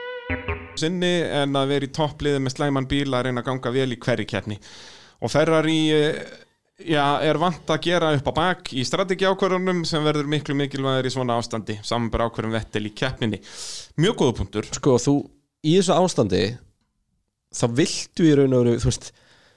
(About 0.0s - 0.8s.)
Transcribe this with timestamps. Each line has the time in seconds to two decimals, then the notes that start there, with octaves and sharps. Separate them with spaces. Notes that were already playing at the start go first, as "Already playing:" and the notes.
Already playing: B4
0.30 F2
0.48 E2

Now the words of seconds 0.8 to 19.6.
sinni en að vera í toppliði með slæman bíl að reyna að ganga vel í hverri keppni. Og Ferrari uh, já, er vant að gera upp á bak í strategiákvörðunum sem verður miklu mikilvægir í svona ástandi. Samanbara ákvörðum vettel í keppninni. Mjög góða punktur. Sko, þú, í þessu ástandi þá viltu í raun og veru, þú veist